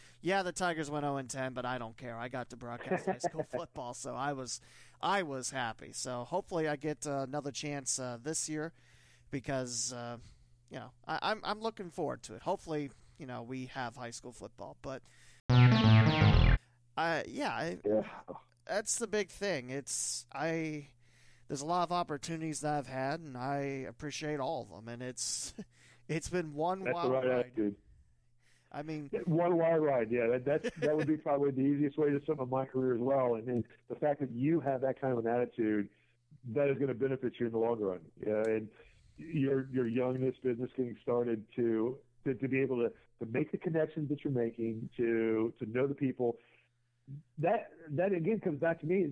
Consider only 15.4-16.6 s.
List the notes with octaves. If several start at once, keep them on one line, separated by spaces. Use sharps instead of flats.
B2
A3
A2
D#3
G#2
E1